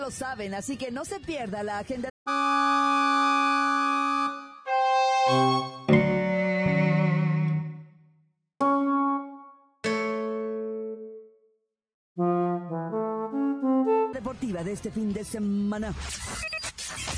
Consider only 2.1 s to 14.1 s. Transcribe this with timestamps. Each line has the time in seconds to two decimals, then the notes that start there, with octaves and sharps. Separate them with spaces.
2.27 C#4 G#5 D6 D#6 F#6
4.67 C5 G5
5.27 C3 C#6
5.89 D2 F#3 D5 C6
6.66 D#3 C#4
8.61 C#4
9.84 A3 C#5
12.17 F3
12.68 E3
12.91 A3
13.31 C#4
13.61 C4
13.85 A4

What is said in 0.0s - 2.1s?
lo saben, así que no se pierda la agenda